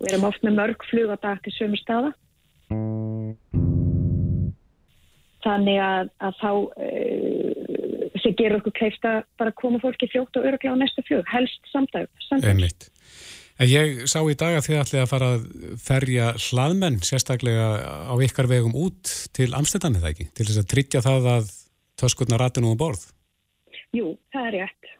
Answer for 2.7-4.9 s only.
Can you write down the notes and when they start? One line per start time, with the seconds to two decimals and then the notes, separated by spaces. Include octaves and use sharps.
2.71 A2
3.54 G1 C2 F2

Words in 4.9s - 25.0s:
þannig að, að þá uh, sem gerur okkur kleift að bara koma fólki fljótt og öruglega á næstu flug, helst samdag. Einmitt. En ég sá í dag að þið ætli að fara að ferja hlaðmenn sérstaklega á ykkar vegum út til Amsterdam eða ekki, til þess að tryggja það að töskurnar rætti nú um borð. Jú, það er rétt.